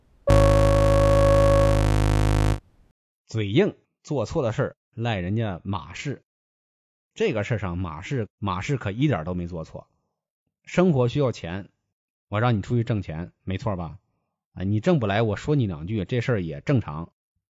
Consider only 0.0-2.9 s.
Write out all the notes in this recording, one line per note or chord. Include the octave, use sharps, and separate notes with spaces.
G#1 C#5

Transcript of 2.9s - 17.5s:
嘴硬，做错的事儿赖人家马氏。这个事儿上，马氏马氏可一点都没做错。生活需要钱，我让你出去挣钱，没错吧？啊，你挣不来，我说你两句，这事儿也正常。